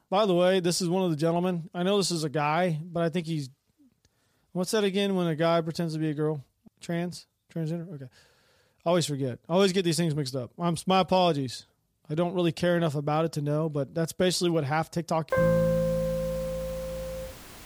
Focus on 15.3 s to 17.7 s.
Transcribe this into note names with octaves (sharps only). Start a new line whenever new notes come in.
A1 C5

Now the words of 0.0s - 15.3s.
By the way, this is one of the gentlemen. I know this is a guy, but I think he's what's that again when a guy pretends to be a girl? Trans? Transgender? Okay. Always forget. Always get these things mixed up. I'm my apologies. I don't really care enough about it to know, but that's basically what half TikTok